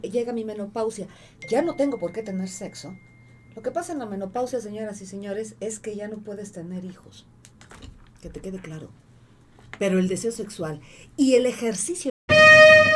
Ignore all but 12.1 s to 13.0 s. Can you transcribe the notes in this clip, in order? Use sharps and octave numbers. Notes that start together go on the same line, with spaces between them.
D#5